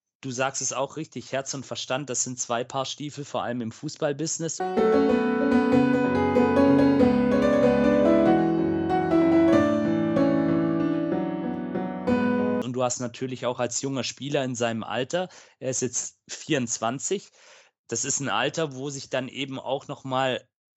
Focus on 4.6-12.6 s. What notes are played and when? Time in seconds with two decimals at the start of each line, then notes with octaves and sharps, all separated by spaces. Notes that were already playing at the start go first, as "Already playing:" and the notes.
Already playing: F#3 F#4
4.77 F#3 A3 A4
4.92 C#4 C#5
5.09 B3 C#4 B4
5.41 C#4
5.51 B3 B4
5.72 C#3 B3 B4
5.93 B3 B4
6.04 F#2
6.15 G#4
6.35 A3 B3 B4
6.56 C#4 C#5
6.68 C#3
6.78 C#4 C#5
6.99 C#2 B3 B4
7.31 G#3 C#4 C#5
7.42 D5
7.53 C#5
7.62 C#2 B3 B4
7.84 D4 D5
7.95 G#3
8.05 E4 E5
8.26 E3 F#4 F#5
8.58 F#2
8.90 E3 F#4 F#5
9.11 E4 E5
9.21 F#2
9.32 E4 E5
9.48 C#5
9.52 A2 D4 D5
9.85 E3
10.16 E3 C#4 C#5
10.48 E3
10.80 D4
11.12 F#3
11.43 B3
11.75 F#3
12.07 G#2 B3 B4
12.38 G#3